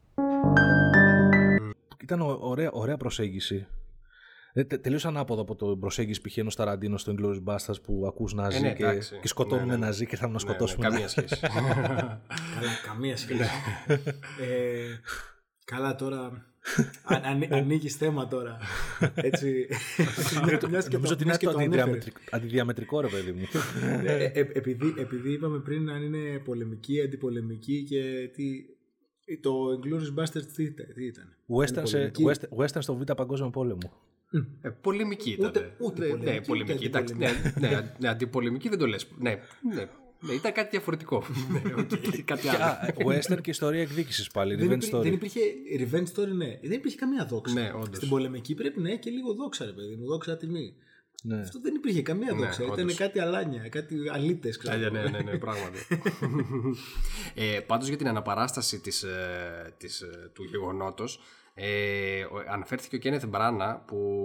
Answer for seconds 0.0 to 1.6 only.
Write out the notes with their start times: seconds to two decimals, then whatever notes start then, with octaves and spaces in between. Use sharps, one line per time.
0.18 C#4
0.43 G1
0.57 G6
0.69 G1
0.94 G3 A6
1.19 G3
1.33 B6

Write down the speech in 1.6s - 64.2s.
Ήταν ω- ωραία, ωραία προσέγγιση. Ε, τε, τελείως ανάποδο από το προσέγγιση π.χ. ενός Ταραντίνο στο Inglourious Basterds που ακούς Ναζί Ε, ναι, και, εντάξει. και σκοτώνουν Ναι, ναι, ναι. Ναζί και θα να Ναι, σκοτώσουμε. ναι, καμία σχέση. Καλά, καμία σχέση. ε, καλά τώρα. Αν, αν, ανοίγεις θέμα τώρα. Έτσι. μιας και Νομίζω το- ότι είναι μιας και το το ανέφερες. αντιδιαμετρικ- αντιδιαμετρικό ρε παιδί μου. Ε, ε, επειδή, επειδή είπαμε πριν αν είναι πολεμική, αντιπολεμική και τι. Το Inglourious Basterds τι, ήταν- τι ήταν; Western, σε, πολεμική. western, western στο Β' Παγκόσμιο Πόλεμο. Ε, πολεμική ήταν. Ούτε- ούτε ναι, πολεμική, ναι, ούτε πολεμική. Εντάξει, ναι, ναι, ναι, αντιπολεμική δεν το λες. Ναι, ναι, ναι, ήταν κάτι διαφορετικό. Ναι, οκ, κάτι άλλο. Α, western και ιστορία εκδίκησης πάλι, Δεν, revenge υπήρχε, story. δεν υπήρχε revenge story, ναι. Δεν υπήρχε καμία δόξα. Ναι, όντως. Στην πολεμική πρέπει να έχει και λίγο δόξα, ρε παιδί μου. Δόξα τιμή. Ναι. Αυτό δεν υπήρχε καμία Ναι, δόξα. Ήταν όντως. κάτι αλάνια, κάτι αλήτες. Αλήθεια, ναι, ναι, ναι, πράγματι. ε, πάντως για την αναπαράσταση της, ε, της, ε, του γεγονότος ε, ο- αναφέρθηκε ο Κένεθ Μπράνα που